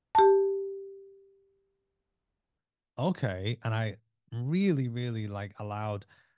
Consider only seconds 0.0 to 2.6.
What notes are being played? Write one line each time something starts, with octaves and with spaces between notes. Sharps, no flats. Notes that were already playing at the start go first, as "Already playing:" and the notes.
G4 A5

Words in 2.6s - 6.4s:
okay. And I really, really like allowed